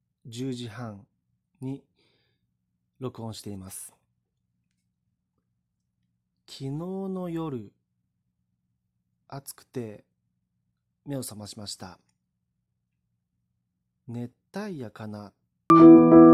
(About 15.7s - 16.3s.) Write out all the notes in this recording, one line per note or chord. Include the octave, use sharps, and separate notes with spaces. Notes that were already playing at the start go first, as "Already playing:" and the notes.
Already playing: E3 D6
B3 E4
E3
B3 E4